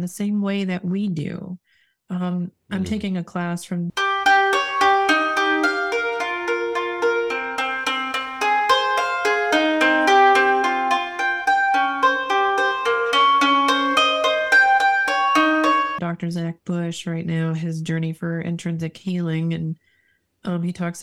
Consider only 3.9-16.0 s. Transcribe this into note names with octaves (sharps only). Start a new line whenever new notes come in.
G4
G4
C#5
G4
D#4
G4
F5
A#4
F4
A#4
F4
A#4
C4
C4
C4
C4
G#4
C5
F5
G#4
D#4
C4
G4
C4
F4
F4
G5
G5
C#4
C5
G4
C5
A#3
C#4
C#4
C5
D#5
C5
G5
G5
C#5
D#4
C#5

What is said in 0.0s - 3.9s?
the same way that we do. Um, I'm mm. taking a class from